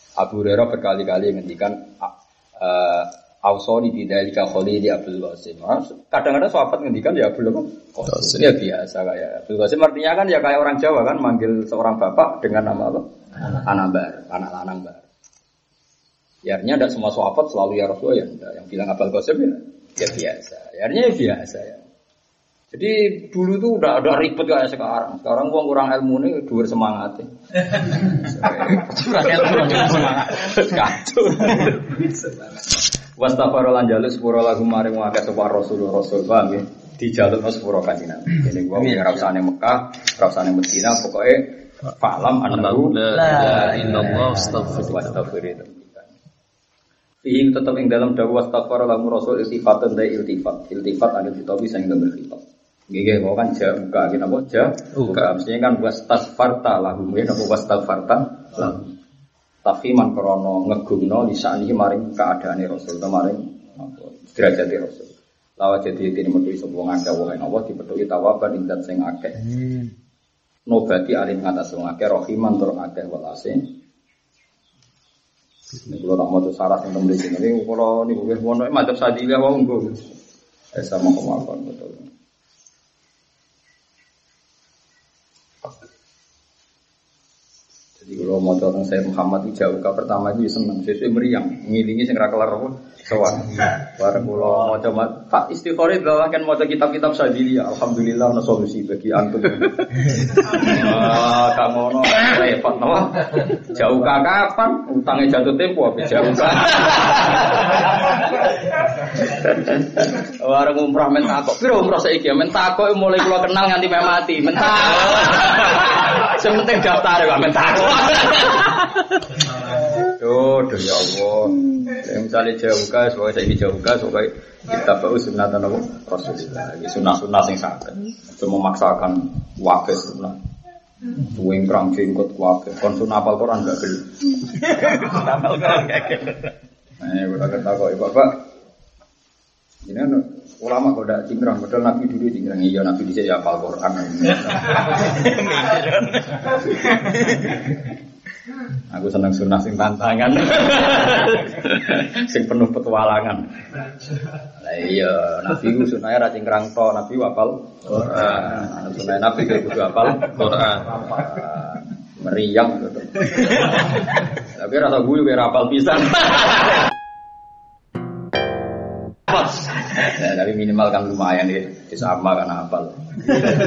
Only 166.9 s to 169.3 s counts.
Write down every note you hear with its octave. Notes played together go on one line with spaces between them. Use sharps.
G#5
C2 B2 F3
C2 F2 A2 F4 G5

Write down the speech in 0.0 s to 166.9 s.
Abu Hurairah berkali-kali ngendikan eh Ausoni bidalika khalili Abdul Qasim. Ah, Kadang-kadang sahabat ngendikan ya Abdul Qasim. Ya biasa kayak Abdul Qasim artinya kan ya kayak orang Jawa kan manggil seorang bapak dengan nama apa? Anabar, anak lanang bar. Ya artinya tidak semua sahabat selalu ya Rasulullah ya enggak. Yang bilang Abdul Qasim ya, ya biasa. Ya artinya ya biasa ya. Jadi dulu tuh udah udah ribet kayak sekarang. Sekarang gua kurang ilmu nih, dua semangat. Kurang ilmu dua semangat. Kacau. Wastafaro lan jaluk sepuro lagu maring wae sapa Rasul Rasul paham ya. Dijaluk sepuro kanjeng Nabi. Jadi gua ora usah Mekah, ora usah Madinah, pokoke fa'lam annahu La illallah astaghfirullah. wastaghfir Fihi tetap ing dalam dawa wastaghfar lamu rasul iltifatan dari iltifat. Iltifat ada di topi sing gambar khitab. Gege kok kan ja buka gini apa ja buka mestinya kan wastaghfarta lahum ya apa wastaghfarta lahum. Tafhiman krono ngegumno lisani maring keadaane rasul maring apa derajate rasul. Lawa jadi ini metu sapa ngake wae napa dipethuki tawaban ing sing akeh. Nobati alim ngatas wong akeh rahiman tur akeh welase. Ini kalau tak mau sarah yang di sini, ini kalau ini gue mau macam sadilah mau gue, eh sama kemauan betul. Jadi kalau mau tentang saya Muhammad itu jauh pertama itu seneng, sesuai meriang, ngilingi sing kelar sowan. Bareng kalau mau coba tak istiqori bahwa kan mau kitab-kitab sadili, alhamdulillah ada solusi bagi antum. Wah, kang ngono repot no. Jauh kapan? Utangnya jatuh tempo apa jauh ke? Warung umrah mentakok, piro umrah saiki ya mentakok mulai kula kenal nganti meh mati, mentakok. Sing penting daftar ya mentakok. Duh, duh ya Allah. Ya, misalnya jauh gas, pokoknya saya jauh gas, pokoknya kita bau sunatan apa? Rasulullah. Ya, sunnah-sunnah sing sakit. Cuma memaksakan wakil sunnah. Tuwing perang jenggot wakil. Kon sunnah apal Quran gak geli. Apal Quran gak geli. Nah, gue kata kok, Bapak. Ini kan ulama kok udah cingkrang, padahal Nabi dulu cingkrang. Iya, Nabi bisa ya apal Quran. Aku seneng sunnah sing tantangan. sing penuh petualangan. Lah iya, Nabi ku sunahnya ra cingkrang to, Nabi wapal Quran. Sunah Nabi ku kudu apal Quran. Meriang gitu. Tapi rasa gue kayak rapal pisan.